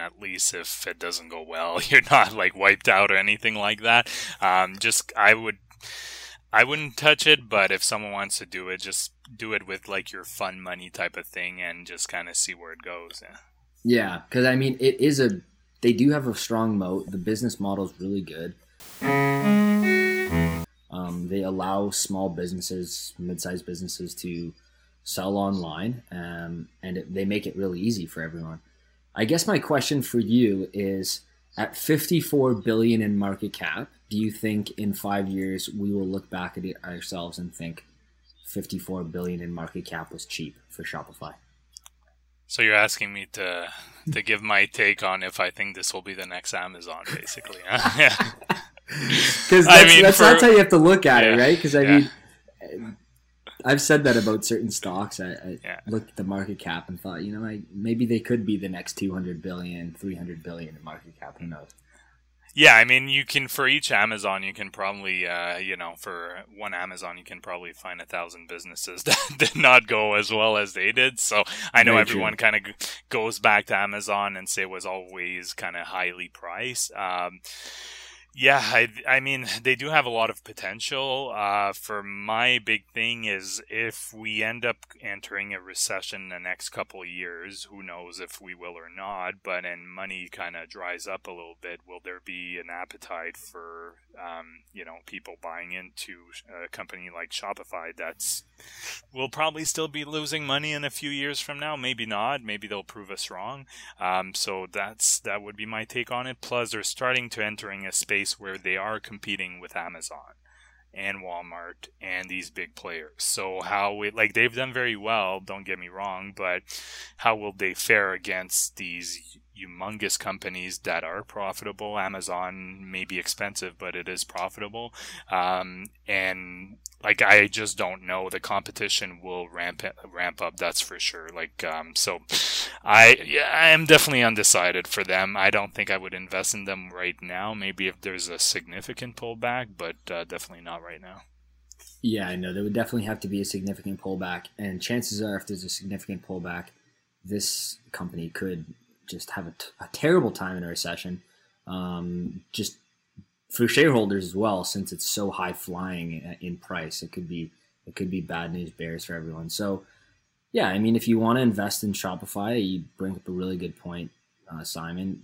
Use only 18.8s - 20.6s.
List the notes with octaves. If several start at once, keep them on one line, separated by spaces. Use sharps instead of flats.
C#3
G#3
F#4
E2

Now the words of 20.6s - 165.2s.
Um, they allow small businesses, mid-sized businesses, to sell online, um, and it, they make it really easy for everyone. I guess my question for you is: at 54 billion in market cap, do you think in five years we will look back at it ourselves and think 54 billion in market cap was cheap for Shopify? So you're asking me to to give my take on if I think this will be the next Amazon, basically. yeah. Because that's, I mean, that's, for, how you have to look at yeah, it, right? Because I yeah. mean, I've said that about certain stocks. I, I yeah. looked at the market cap and thought, you know, I, maybe they could be the next 200 billion, 300 billion in market cap. Who knows? Yeah, I mean, you can for each Amazon, you can probably, uh, you know, for one Amazon, you can probably find a thousand businesses that did not go as well as they did. So I know Very everyone kind of goes back to Amazon and say it was always kind of highly priced. Um, yeah, I, I mean, they do have a lot of potential. Uh, for my big thing is if we end up entering a recession in the next couple of years, who knows if we will or not, but and money kind of dries up a little bit, will there be an appetite for, um, you know, people buying into a company like Shopify that's will probably still be losing money in a few years from now? Maybe not. Maybe they'll prove us wrong. Um, so that's, that would be my take on it. Plus, they're starting to entering a space where they are competing with Amazon. and Walmart and these big players. So how we like they've done very well, don't get me wrong, but how will they fare against these humongous companies that are profitable? Amazon may be expensive, but it is profitable. Um, and like I just don't know. The competition will ramp ramp up. That's for sure. Like um, so, I yeah, I am definitely undecided for them. I don't think I would invest in them right now. Maybe if there's a significant pullback, but uh, definitely not right now. Yeah, I know there would definitely have to be a significant pullback, and chances are, if there's a significant pullback, this company could just have a, t- a terrible time in a recession. Um, just for shareholders as well, since it's so high flying in price, it could be it could be bad news bears for everyone. So, yeah, I mean, if you want to invest in Shopify, you bring up a really good point, uh, Simon.